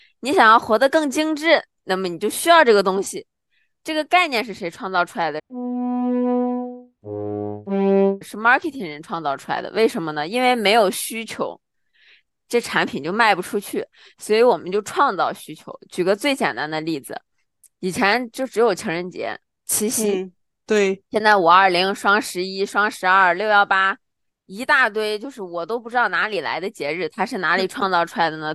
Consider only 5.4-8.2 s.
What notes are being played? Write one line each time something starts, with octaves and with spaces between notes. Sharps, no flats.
B3
G#2
G3